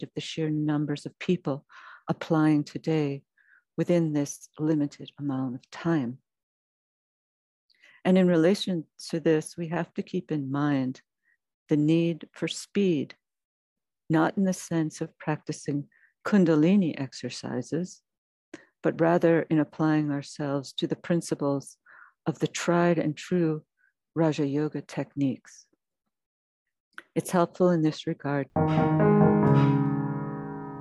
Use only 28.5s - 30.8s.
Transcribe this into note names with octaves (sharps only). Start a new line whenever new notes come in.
D#3
D#3
G#3
D#3
C#3